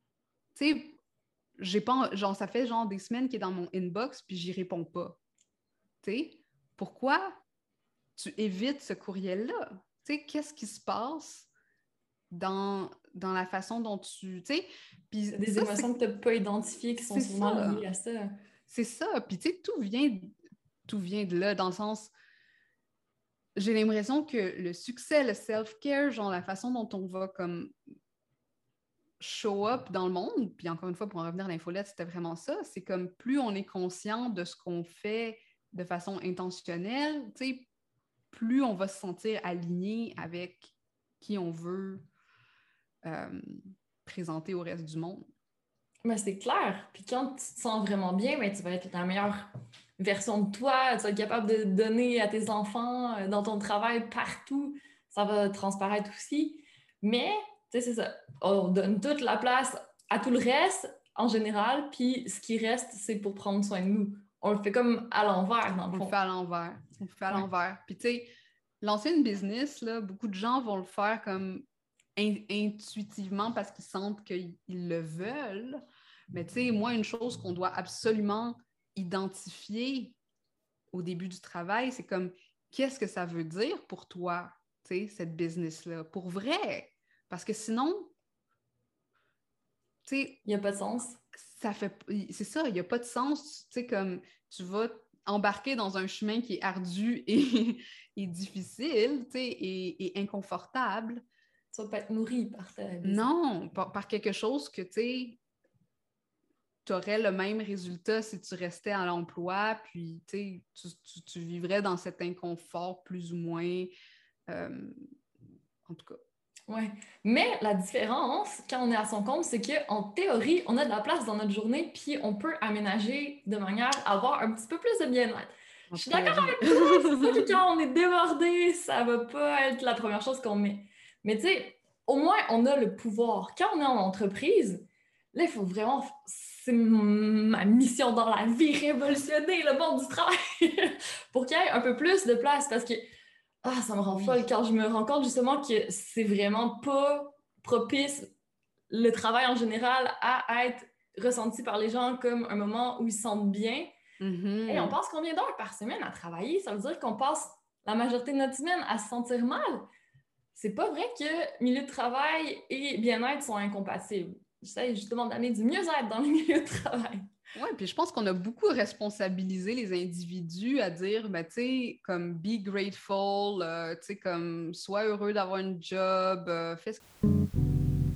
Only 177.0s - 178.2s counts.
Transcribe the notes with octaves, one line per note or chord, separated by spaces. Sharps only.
F#2 D3 G#3
F1 B2 D3